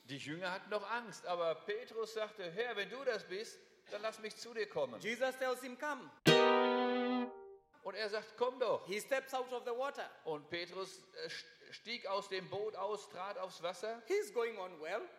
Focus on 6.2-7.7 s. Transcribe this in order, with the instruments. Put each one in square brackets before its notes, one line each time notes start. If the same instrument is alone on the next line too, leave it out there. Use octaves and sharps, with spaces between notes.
[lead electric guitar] B3 [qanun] G4 A#4 D#5